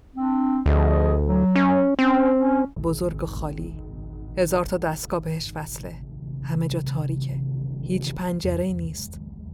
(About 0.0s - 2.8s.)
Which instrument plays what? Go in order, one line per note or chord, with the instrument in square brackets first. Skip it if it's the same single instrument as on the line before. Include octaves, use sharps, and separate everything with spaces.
[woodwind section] C4 D4
[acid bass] D2 [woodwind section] F3 G#4 D#5
[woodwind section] F#3
[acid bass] C#4
[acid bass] C4 [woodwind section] C#4
[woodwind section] C#4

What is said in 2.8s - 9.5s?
بزرگ و خالی. هزار تا دستگاه بهش وصله. همه جا تاریکه. هیچ پنجره نیست.